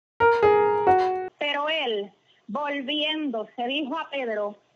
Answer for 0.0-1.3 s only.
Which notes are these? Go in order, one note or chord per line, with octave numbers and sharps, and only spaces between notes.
A#4
G#4
F#4